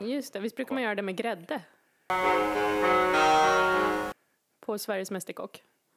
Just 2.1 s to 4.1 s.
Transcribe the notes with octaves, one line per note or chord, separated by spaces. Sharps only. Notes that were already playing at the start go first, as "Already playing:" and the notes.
Already playing: F#3
G#2
G#2
F#3
D#3
F#3
G#2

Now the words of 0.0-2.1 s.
Just det, visst brukar man göra det med grädde?